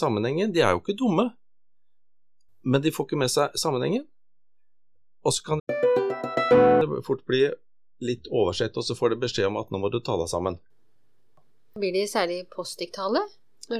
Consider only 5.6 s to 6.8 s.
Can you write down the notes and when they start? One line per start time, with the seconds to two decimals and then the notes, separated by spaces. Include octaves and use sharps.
5.69 D5
5.83 B4
5.96 G4
6.10 E5
6.24 E5
6.37 E5
6.51 E2 B2 A3 D4 B4